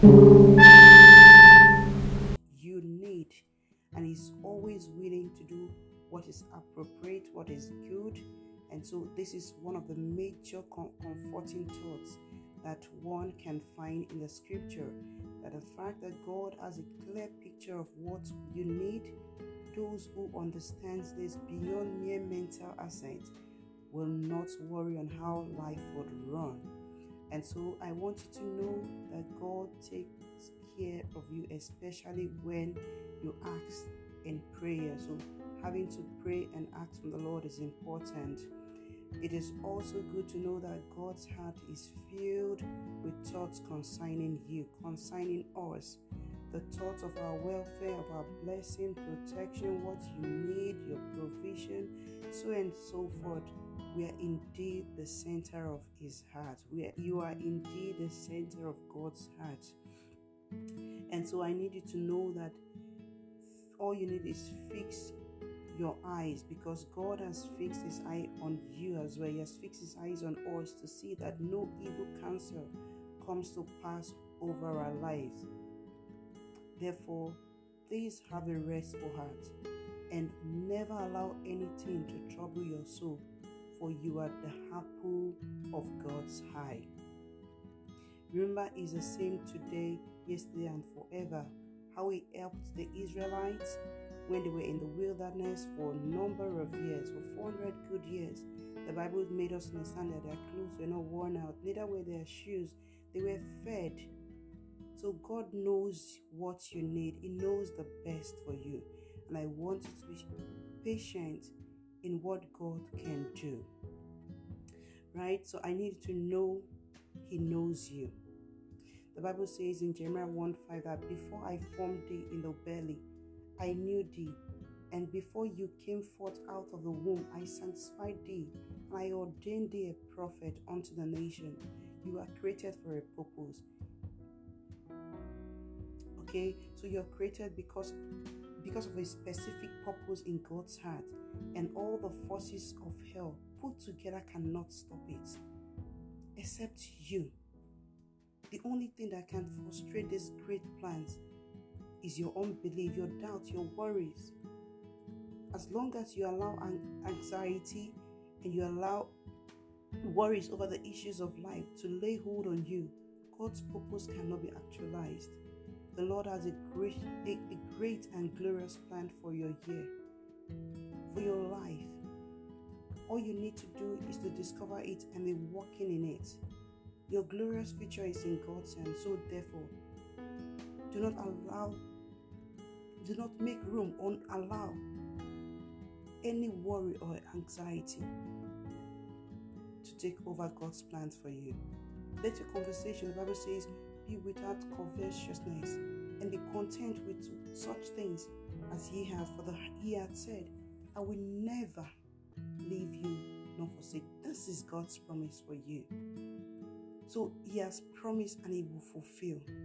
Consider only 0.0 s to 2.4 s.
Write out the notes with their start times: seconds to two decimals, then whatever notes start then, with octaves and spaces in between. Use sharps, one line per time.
0.03 C#3 G3 G#3
0.59 A5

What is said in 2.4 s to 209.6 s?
you need and He's always willing to do what is appropriate, what is good. And so, this is one of the major com- comforting thoughts that one can find in the scripture that the fact that God has a clear picture of what you need, those who understands this beyond mere mental assent will not worry on how life would run. And so I want you to know that God takes care of you, especially when you ask in prayer. So, having to pray and ask from the Lord is important. It is also good to know that God's heart is filled with thoughts concerning you, concerning us. The thoughts of our welfare, of our blessing, protection, what you need, your provision, so and so forth. We are indeed the center of His heart. We are, you are indeed the center of God's heart. And so I need you to know that all you need is fix your eyes because God has fixed his eye on you as well. He has fixed his eyes on us to see that no evil counsel comes to pass over our lives. Therefore, please have a restful heart and never allow anything to trouble your soul, for you are the apple of God's eye. Remember, is the same today, yesterday, and forever how he helped the Israelites when they were in the wilderness for a number of years, for 400 good years. The Bible made us understand that their clothes were not worn out, neither were their shoes. They were fed. So God knows what you need, He knows the best for you. And I want you to be patient in what God can do. Right? So I need to know He knows you. The Bible says in Jeremiah 1 5 that before I formed thee in the belly, I knew thee, and before you came forth out of the womb, I sanctified thee, and I ordained thee a prophet unto the nation. You are created for a purpose. Okay, so you're created because because of a specific purpose in God's heart, and all the forces of hell put together cannot stop it, except you. The only thing that can frustrate these great plans is your unbelief, your doubt, your worries. As long as you allow anxiety and you allow worries over the issues of life to lay hold on you, God's purpose cannot be actualized. The Lord has a great, a, a great and glorious plan for your year, for your life. All you need to do is to discover it and be walking in it. Your glorious future is in God's hands, so therefore, do not allow, do not make room or allow any worry or anxiety to take over God's plans for you. Let your conversation, the Bible says, be without covetousness and be content with such things as He has, for the He had said, I will never leave you nor forsake. This is God's promise for you. So he has promised and he will fulfill.